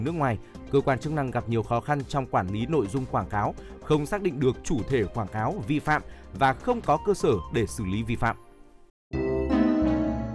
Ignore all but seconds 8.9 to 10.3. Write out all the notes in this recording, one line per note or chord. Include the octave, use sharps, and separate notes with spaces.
C#2 C3 E4
A3 B3 C4 D#4 E5
C2 A#2 C#4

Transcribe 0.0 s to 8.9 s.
nước ngoài, cơ quan chức năng gặp nhiều khó khăn trong quản lý nội dung quảng cáo, không xác định được chủ thể quảng cáo vi phạm và không có cơ sở để xử lý vi phạm.